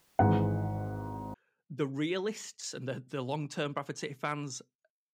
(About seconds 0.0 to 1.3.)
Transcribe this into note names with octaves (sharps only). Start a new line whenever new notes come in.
G#1 G#2 E3 G#3 F#5